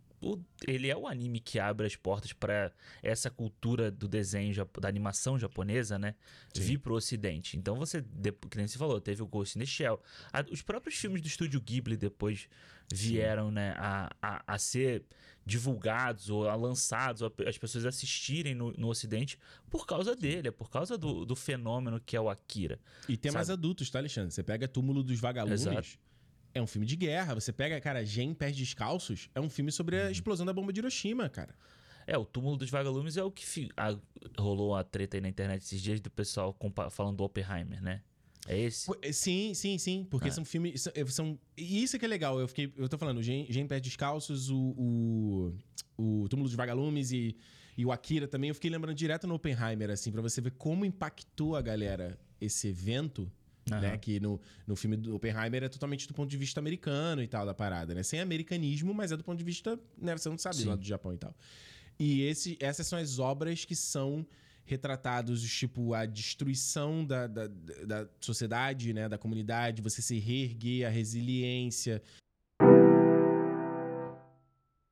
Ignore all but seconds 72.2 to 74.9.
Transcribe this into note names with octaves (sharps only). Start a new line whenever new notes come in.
C3 E3 G3 B3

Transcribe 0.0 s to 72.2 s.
o- ele é o anime que abre as portas para essa cultura do desenho, da animação japonesa, né? Vir pro ocidente. Então você, que nem você falou, teve o Ghost in the Shell. A- os próprios filmes do estúdio Ghibli depois vieram, né, a, a, a ser divulgados ou a lançados, ou as pessoas assistirem no, no ocidente por causa dele, é por causa do, do fenômeno que é o Akira. E tem mais Sabe? adultos, tá, Alexandre? Você pega Túmulo dos Vagalumes. Exato. É um filme de guerra. Você pega, cara, Gen Pés Descalços. É um filme sobre Uhum. a explosão da bomba de Hiroshima, cara. É, o túmulo dos vagalumes é o que fi- a- rolou a treta aí na internet esses dias do pessoal compa- falando do Oppenheimer, né? É esse? É, Sim, sim, sim. Porque É. são filmes. São, são- e isso que é legal. Eu fiquei. Eu tô falando, Gen, Gen Pés Descalços, o, o, o Túmulo dos Vagalumes e, e o Akira também. Eu fiquei lembrando direto no Oppenheimer, assim, pra você ver como impactou a galera esse evento. Aham. Né, que no, no filme do Oppenheimer é totalmente do ponto de vista americano e tal, da parada, né? Sem americanismo, mas é do ponto de vista, né? Você não sabe Sim. lá do Japão e tal. E esse, essas são as obras que são retratados, tipo, a destruição da, da, da sociedade, né? Da comunidade, você se reerguer, a resiliência.